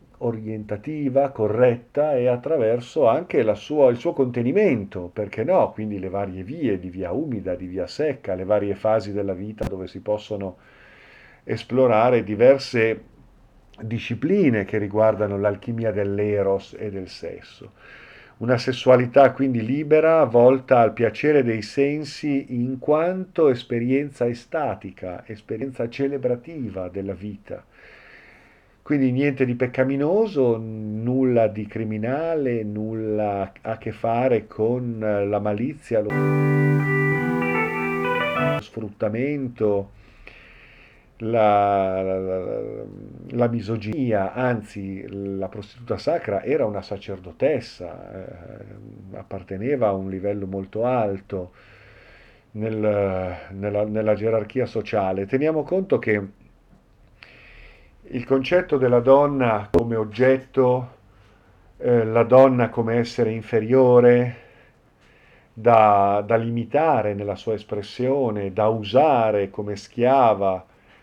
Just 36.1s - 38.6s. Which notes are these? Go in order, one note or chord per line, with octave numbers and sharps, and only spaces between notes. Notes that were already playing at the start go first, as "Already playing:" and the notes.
Already playing: D3 B3 G4
G4
E3 B3
G4
A4
G4
B4
B4
D5
D3 B3 E5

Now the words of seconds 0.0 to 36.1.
orientativa, corretta e attraverso anche sua, il suo contenimento, perché no? Quindi le varie vie di via umida, di via secca, le varie fasi della vita dove si possono esplorare diverse discipline che riguardano l'alchimia dell'eros e del sesso. Una sessualità quindi libera, volta al piacere dei sensi in quanto esperienza estatica, esperienza celebrativa della vita. Quindi niente di peccaminoso, nulla di criminale, nulla a che fare con la malizia, lo